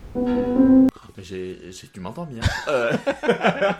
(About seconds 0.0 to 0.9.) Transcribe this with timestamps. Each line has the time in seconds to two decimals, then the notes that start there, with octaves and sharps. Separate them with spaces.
0.15 B3
0.35 B3
0.56 C4